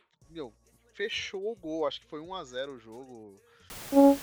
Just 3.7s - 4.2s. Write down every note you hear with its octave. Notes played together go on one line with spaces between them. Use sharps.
C#4